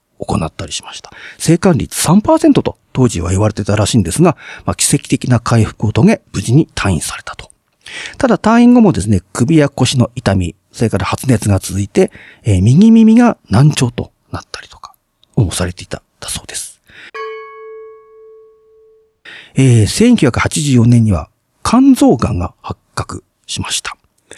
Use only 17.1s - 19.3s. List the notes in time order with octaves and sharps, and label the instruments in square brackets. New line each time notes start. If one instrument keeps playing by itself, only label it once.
[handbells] A4 C#6 G#6 C#7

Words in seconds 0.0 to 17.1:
行ったりしました。生還率3%と当時は言われてたらしいんですが、まあ、奇跡的な回復を遂げ、無事に退院されたと。ただ退院後もですね、首や腰の痛み、それから発熱が続いて、えー右耳が難聴となったりとか、もされていた、だそうです。